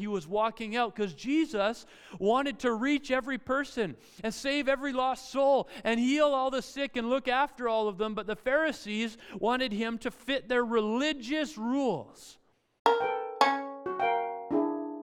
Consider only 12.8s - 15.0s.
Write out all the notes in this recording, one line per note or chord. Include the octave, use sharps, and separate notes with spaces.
A#4
A4 B4 G5
C#4
F#4
A#4 F5 G5
D4 E4 G#4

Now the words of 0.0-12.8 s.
he was walking out because Jesus wanted to reach every person and save every lost soul and heal all the sick and look after all of them. But the Pharisees wanted him to fit their religious rules.